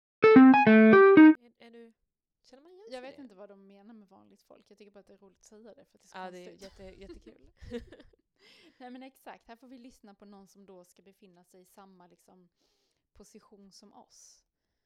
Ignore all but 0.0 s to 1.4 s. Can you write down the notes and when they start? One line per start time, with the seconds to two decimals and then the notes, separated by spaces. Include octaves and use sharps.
0.24 A4
0.36 C4
0.54 G#5
0.67 A3
0.93 G4
1.17 D#4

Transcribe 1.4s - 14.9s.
Är, är du, känner man igen Jag vet det? inte vad de menar med vanligt folk. Jag tycker bara att det är roligt att säga det för att det är så Ja, det är jätte, jättekul. Nej men exakt, här får vi lyssna på någon som då ska befinna sig i samma liksom, position som oss.